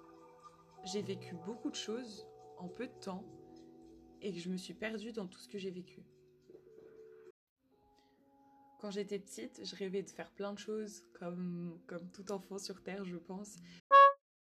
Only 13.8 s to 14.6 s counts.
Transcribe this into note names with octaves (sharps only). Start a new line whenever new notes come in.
C#5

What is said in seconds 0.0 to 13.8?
j'ai vécu beaucoup de choses en peu de temps et que je me suis perdue dans tout ce que j'ai vécu. Quand j'étais petite, je rêvais de faire plein de choses, comme, comme tout enfant sur Terre, je pense.